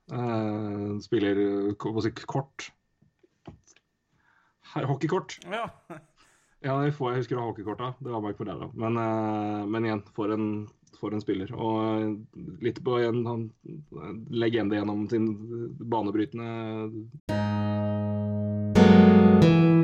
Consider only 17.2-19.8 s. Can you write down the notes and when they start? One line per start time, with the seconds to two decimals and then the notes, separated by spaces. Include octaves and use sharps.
17.29 G#2 D#4
18.75 G2 F#3 G#3 A#3 B3 A4
19.42 E3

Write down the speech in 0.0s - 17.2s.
Uh, spiller eh, kort. Hockeykort. Ja. Ja, det få jeg husker å ha av hockeykorta. Det var meg for deg da. Men, uh, men igjen, for en, for en spiller. Og eh, litt på en, en legende gjennom sin banebrytende